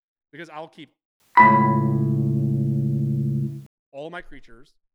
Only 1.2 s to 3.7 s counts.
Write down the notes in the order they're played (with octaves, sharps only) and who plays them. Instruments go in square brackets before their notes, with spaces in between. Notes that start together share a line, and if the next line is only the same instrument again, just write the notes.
[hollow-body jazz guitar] C#2 A2 B5